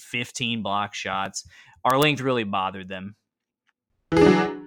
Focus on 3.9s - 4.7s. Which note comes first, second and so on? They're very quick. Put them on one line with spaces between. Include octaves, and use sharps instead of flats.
E3 G#4 D4 F#3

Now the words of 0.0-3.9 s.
15 block shots. Our length really bothered them.